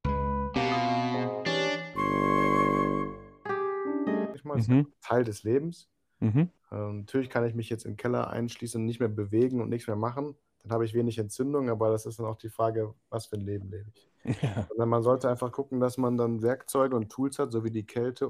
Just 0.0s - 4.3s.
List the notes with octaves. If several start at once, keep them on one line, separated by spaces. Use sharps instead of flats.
C#2 G#3 B4
B2 A#3 C4 G4
F4 D#6
G#2
E3 C#4 D4 G4
G1 C#5 C6 C#6
G4 G#4
C#4 D4 E4
G3 A3 G#4 D#5